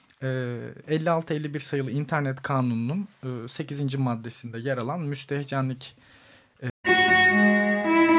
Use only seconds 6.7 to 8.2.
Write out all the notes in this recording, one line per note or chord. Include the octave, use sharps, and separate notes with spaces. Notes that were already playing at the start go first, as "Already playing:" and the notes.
F#4
G#3
E4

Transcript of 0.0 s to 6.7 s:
56-51 sayılı internet kanununun 8. maddesinde yer alan müstehcenlik